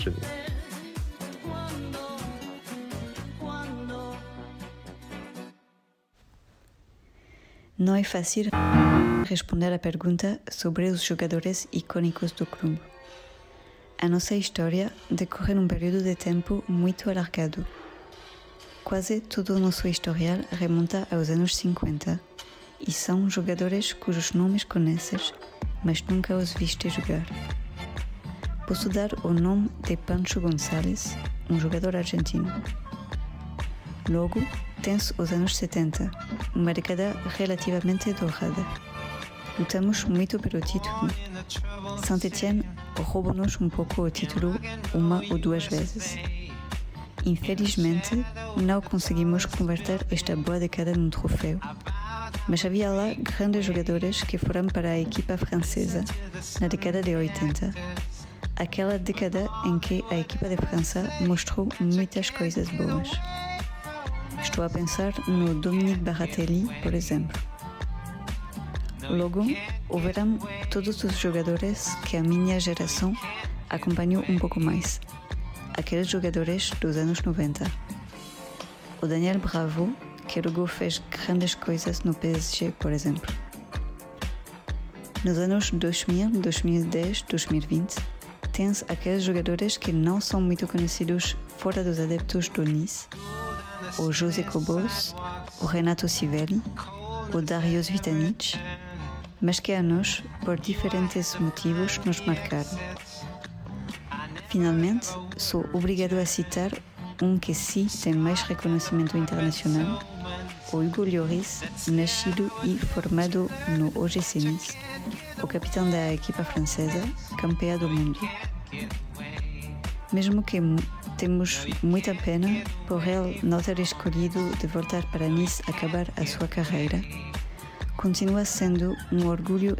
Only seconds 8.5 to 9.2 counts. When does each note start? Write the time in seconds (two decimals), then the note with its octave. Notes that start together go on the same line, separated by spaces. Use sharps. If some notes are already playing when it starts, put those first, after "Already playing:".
8.53 F1
8.72 D#2 D#3
8.93 A#2